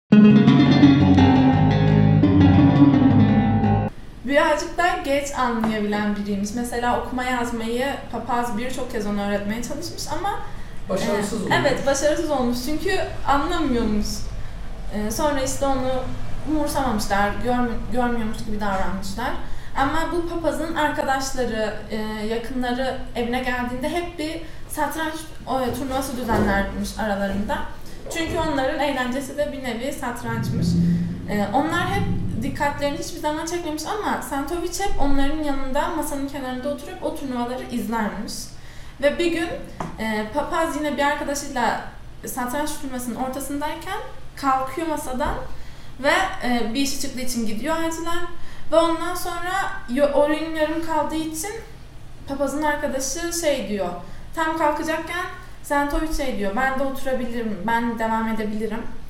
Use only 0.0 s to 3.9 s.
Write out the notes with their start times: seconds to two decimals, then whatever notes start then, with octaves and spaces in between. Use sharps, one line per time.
0.12 C#3 G#3
0.24 G#3
0.30 C#3
0.36 A#3
0.47 C#3 C4
0.59 D4
0.65 F#1
0.71 D4
0.82 C#3 C#4
1.00 F#2
1.17 F#1 C4
1.35 F#1
1.53 G#1
1.70 C#3
1.87 G#1
2.05 C#3
2.23 F#2 D4
2.40 G#1 C#4
2.58 C#3 D4
2.69 D4
2.75 C#3
2.81 C#4
2.93 G#1 C4
3.02 B3
3.10 G#2 A#3
3.19 A3
3.28 G#1
3.45 G#2
3.63 G#1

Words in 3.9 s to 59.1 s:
birazcık da geç anlayabilen biriymiş. Mesela okuma yazmayı papaz birçok kez ona öğretmeye çalışmış ama Başarısız ee, oldu. Evet, başarısız olmuş çünkü anlamıyormuş. Ee, sonra işte onu umursamamışlar, gör, görmüyormuş gibi davranmışlar. Ama bu papazın arkadaşları, e, yakınları evine geldiğinde hep bir satranç o, turnuvası düzenlermiş aralarında. Çünkü onların eğlencesi de bir nevi satrançmış. Ee, onlar hep dikkatlerini hiçbir zaman çekmemiş ama Santovic hep onların yanında masanın kenarında oturup o turnuvaları izlermiş. Ve bir gün e, papaz yine bir arkadaşıyla satranç turnuvasının ortasındayken kalkıyor masadan ve e, bir işi çıktığı için gidiyor acilen. Ve ondan sonra yo- oyun yarım kaldığı için papazın arkadaşı şey diyor. Tam kalkacakken Sentovic şey diyor. Ben de oturabilirim, ben devam edebilirim.